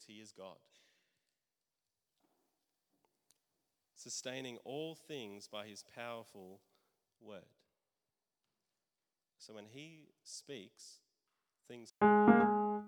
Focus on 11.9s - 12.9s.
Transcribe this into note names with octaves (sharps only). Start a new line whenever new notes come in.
G#3
A#3
G#3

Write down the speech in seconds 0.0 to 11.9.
he is God. Sustaining all things by his powerful word. So when he speaks, things